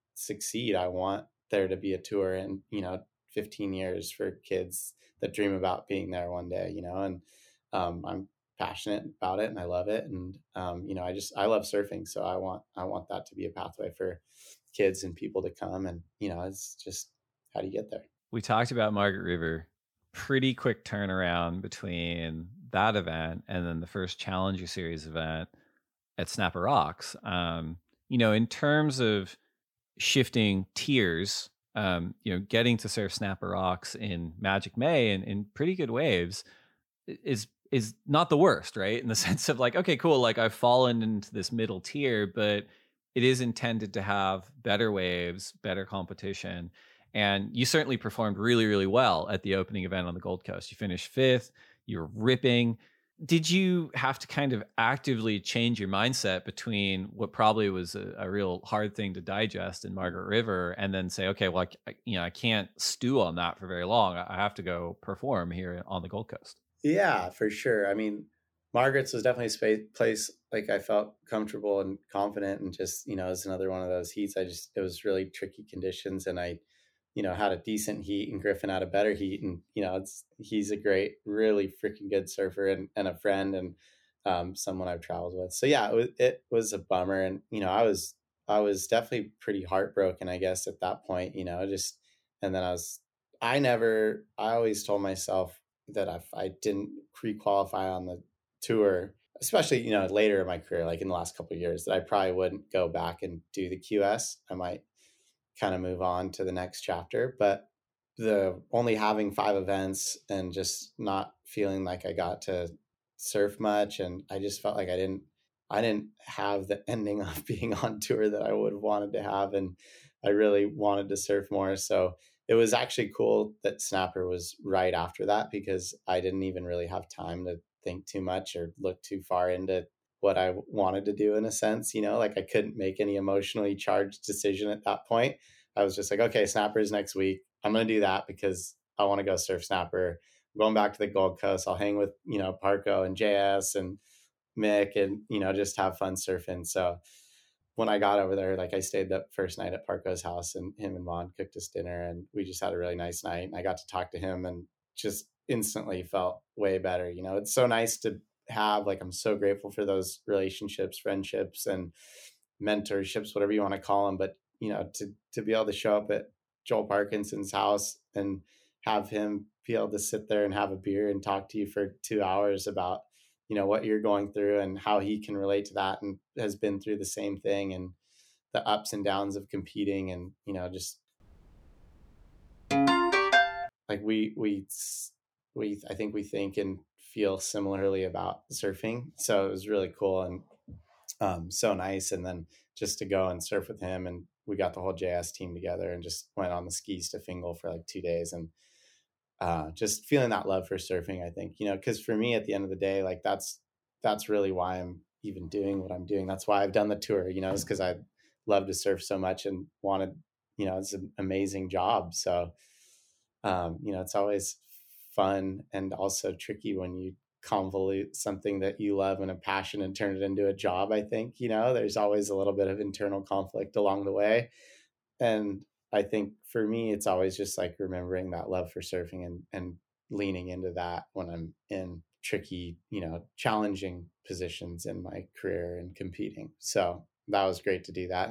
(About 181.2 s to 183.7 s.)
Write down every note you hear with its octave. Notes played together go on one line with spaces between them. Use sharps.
C#3
F4 A#5
G4 D5 C#6
F5 A5 G6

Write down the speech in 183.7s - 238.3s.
like we we we I think we think and feel similarly about surfing so it was really cool and um, so nice. And then just to go and surf with him and we got the whole JS team together and just went on the skis to Fingal for like two days and uh, just feeling that love for surfing. I think you know because for me at the end of the day, like that's that's really why I'm even doing what I'm doing. That's why I've done the tour. You know, is because I love to surf so much and wanted you know it's an amazing job. So um, you know it's always fun and also tricky when you convolute something that you love and a passion and turn it into a job i think you know? There's always a little bit of internal conflict along the way. And i think for me it's always just like remembering that love for surfing and and leaning into that when i'm in tricky you know challenging positions in my career and competing. So that was great to do that.